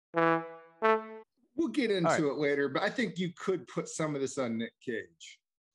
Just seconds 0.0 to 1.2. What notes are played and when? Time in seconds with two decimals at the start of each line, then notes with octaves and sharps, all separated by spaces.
0.15 E3
0.83 A3